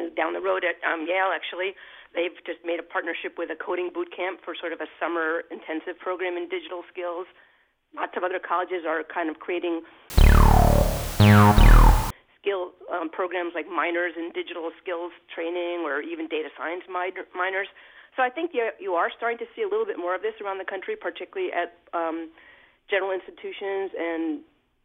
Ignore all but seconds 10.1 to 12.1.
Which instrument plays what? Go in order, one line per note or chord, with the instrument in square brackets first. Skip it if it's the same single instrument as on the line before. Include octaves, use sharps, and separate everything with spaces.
[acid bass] D1
G#2
D#1